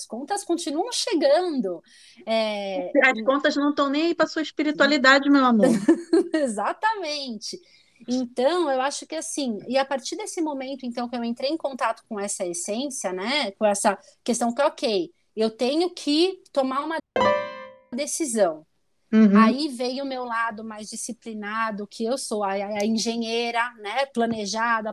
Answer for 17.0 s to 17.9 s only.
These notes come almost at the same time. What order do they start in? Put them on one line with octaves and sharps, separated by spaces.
C5 B5 D5